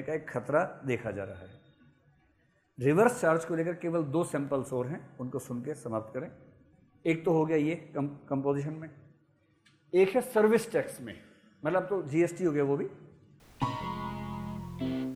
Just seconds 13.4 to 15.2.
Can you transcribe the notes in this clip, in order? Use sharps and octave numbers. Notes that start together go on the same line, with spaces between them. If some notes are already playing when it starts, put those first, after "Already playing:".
A2 C3 C#4 D#4 B4 A#5 B5 C#6
F1 F3 G#3
C3 E4 A#4